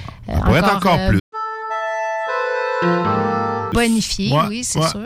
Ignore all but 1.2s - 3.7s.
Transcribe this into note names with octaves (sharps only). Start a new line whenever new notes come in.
A4
E5 A5
A4 B4 C5
F3
G#2 A#3 G4 A4